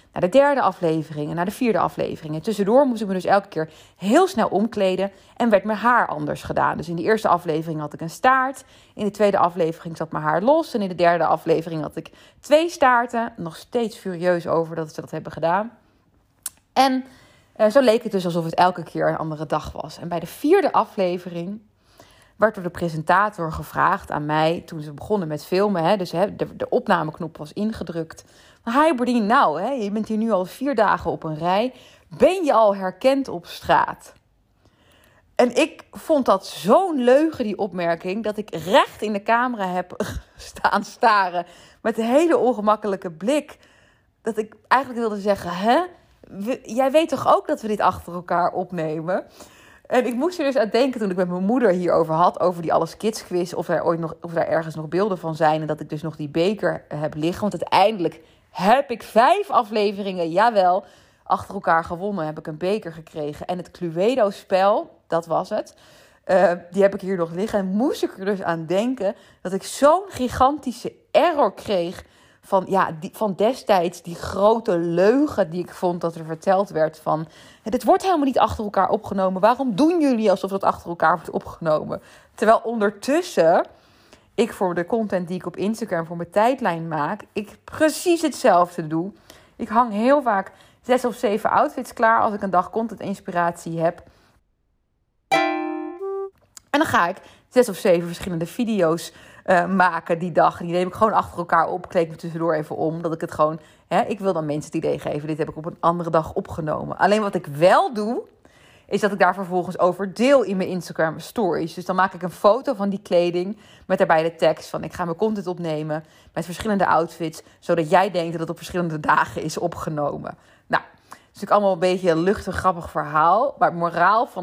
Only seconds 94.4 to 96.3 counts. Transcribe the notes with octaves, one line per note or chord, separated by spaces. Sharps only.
D#4 F4 E5 G5
G4